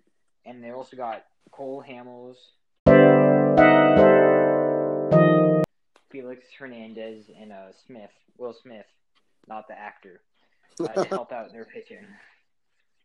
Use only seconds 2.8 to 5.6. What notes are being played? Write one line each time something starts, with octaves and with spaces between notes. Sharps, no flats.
D3 G3 B3 C5 D5 E5
D#4 D#5 E5 F#5
G3 A4 C5 E5
D#3 F3 D#5